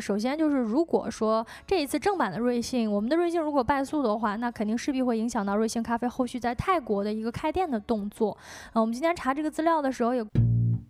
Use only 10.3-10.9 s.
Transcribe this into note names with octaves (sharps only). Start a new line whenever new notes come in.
A#1